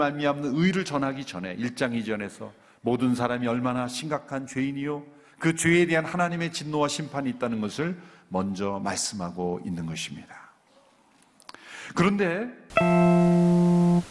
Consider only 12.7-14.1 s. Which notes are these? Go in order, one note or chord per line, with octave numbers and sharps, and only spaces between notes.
F3 E5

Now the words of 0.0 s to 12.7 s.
말미암는 의를 전하기 전에 1장 이전에서 모든 사람이 얼마나 심각한 죄인이요 그 죄에 대한 하나님의 진노와 심판이 있다는 것을 먼저 말씀하고 있는 것입니다. 그런데